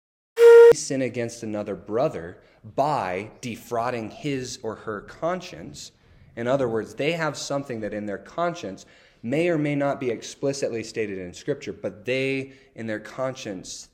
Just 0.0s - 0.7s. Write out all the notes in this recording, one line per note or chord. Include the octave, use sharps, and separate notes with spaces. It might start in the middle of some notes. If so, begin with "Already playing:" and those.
A#4